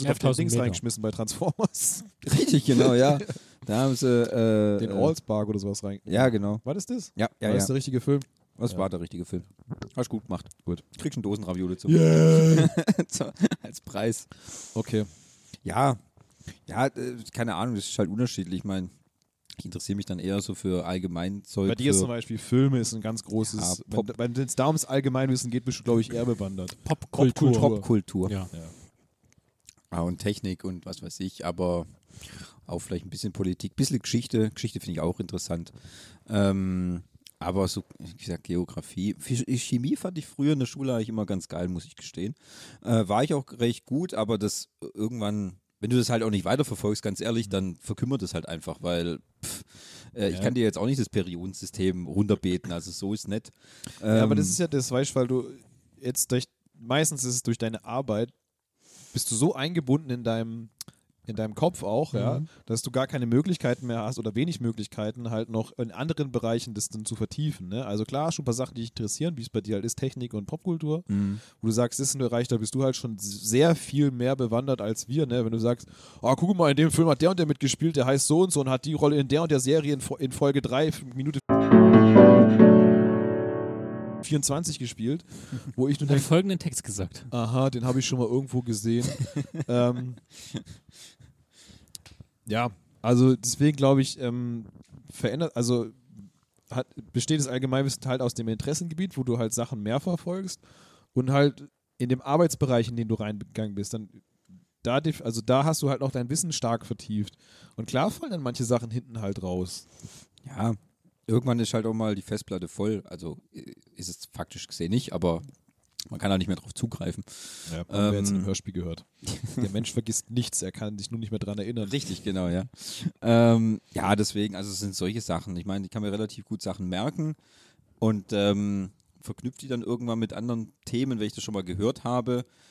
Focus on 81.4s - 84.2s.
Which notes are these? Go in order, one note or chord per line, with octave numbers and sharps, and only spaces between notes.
A1
A2 F#3 A3
A2
G3 B3 D4 F#4
A2
F#3 A3 D4